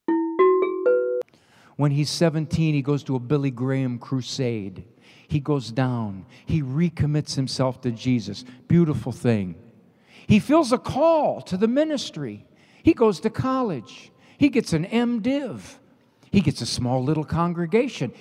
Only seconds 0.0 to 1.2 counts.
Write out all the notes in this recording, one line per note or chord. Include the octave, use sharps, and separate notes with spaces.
E4
F#4
G#4
B4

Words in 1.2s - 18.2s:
When he's 17, he goes to a Billy Graham crusade. He goes down. He recommits himself to Jesus. Beautiful thing. He feels a call to the ministry. He goes to college. He gets an MDiv. He gets a small little congregation.